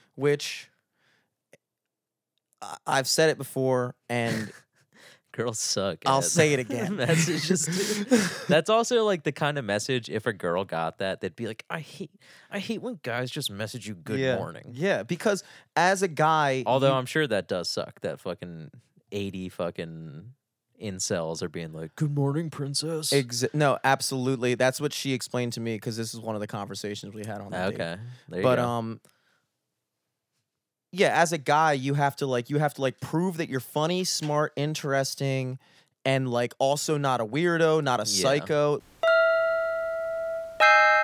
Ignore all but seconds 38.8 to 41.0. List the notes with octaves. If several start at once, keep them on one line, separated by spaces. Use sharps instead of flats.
E5 F6
D#5 G#5 E6 G6 C7